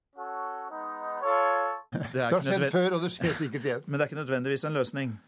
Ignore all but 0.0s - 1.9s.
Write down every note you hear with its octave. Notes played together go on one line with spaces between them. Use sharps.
C#4 F#4 A4 C#5
G#3 B3 D#4
F4 A4 C#5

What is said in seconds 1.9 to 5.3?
det Det har skjedd før, og det skjer sikkert igjen. Men det er ikke nødvendigvis en løsning.